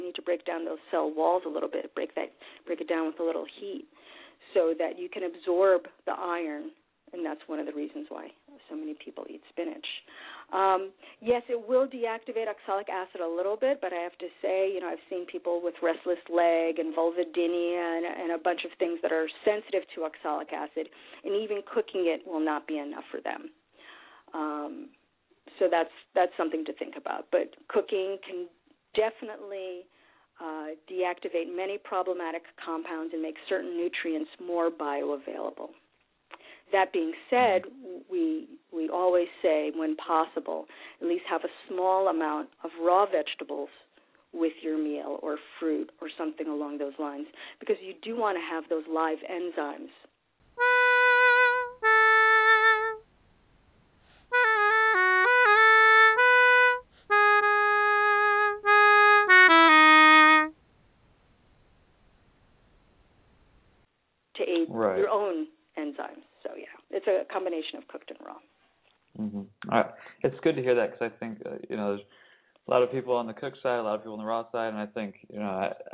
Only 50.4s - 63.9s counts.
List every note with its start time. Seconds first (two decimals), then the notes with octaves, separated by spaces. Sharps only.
50.60 B4
51.84 A4
54.33 B4
54.44 A4
54.57 G#4
54.70 A4
54.94 F#4
55.25 B4
55.45 G#4
55.56 A4
56.18 B4
57.11 G#4
57.42 G#4
58.66 G#4
59.29 F#4
59.48 E4
59.69 D#4